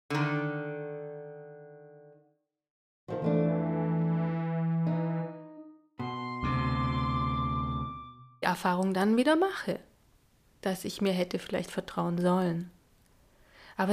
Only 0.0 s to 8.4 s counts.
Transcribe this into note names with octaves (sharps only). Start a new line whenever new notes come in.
D3 D#3
D#3 F3 F#3
F2 E3 A3 D4
D#4
B2 C6
D2 C3 D6